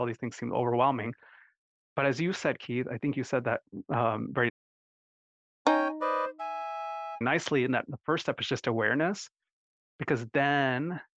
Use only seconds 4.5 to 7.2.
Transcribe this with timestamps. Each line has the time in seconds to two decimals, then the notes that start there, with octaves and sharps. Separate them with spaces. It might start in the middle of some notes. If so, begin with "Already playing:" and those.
5.67 C#4 D#4 C#5 G5 G#5
6.01 B4 C5 D5 D#5
6.39 E5 G#5